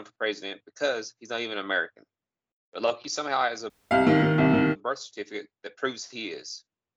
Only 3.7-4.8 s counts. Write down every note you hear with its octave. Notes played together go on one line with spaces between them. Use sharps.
C2 F5
D#3
D#3
C2
D#3